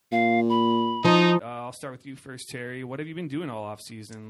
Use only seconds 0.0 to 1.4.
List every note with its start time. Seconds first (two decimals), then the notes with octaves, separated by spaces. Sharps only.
0.12 A#2 F5
0.49 B5
1.04 F3 D#4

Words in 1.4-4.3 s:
Uh, I'll start with you first, Terry. What have you been doing all off season?